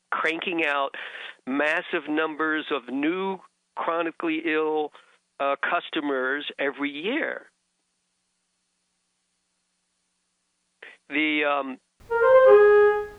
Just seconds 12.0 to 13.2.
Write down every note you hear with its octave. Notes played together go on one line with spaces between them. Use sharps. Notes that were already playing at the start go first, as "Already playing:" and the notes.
A#4
C5
C5
G#4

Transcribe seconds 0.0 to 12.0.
cranking out massive numbers of new chronically ill uh, customers every year. The um,